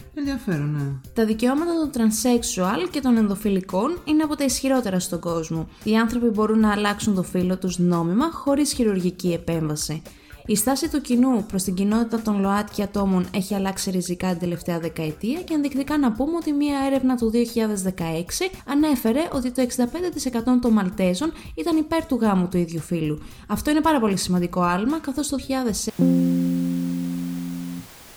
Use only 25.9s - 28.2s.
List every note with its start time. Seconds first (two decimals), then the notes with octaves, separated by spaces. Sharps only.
25.99 F3 C4